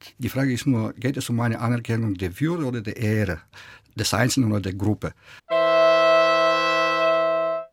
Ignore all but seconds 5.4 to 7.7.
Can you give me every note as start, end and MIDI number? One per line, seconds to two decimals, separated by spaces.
5.51 7.58 52
5.51 7.58 72
5.51 7.58 76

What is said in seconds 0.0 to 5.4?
Die Frage ist nur, geht es um eine Anerkennung der Würde oder der Ehre des Einzelnen oder der Gruppe?